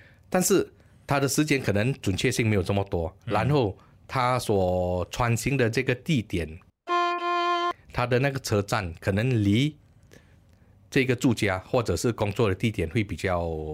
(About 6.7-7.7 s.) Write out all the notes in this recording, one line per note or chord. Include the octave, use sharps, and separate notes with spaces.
F4
F4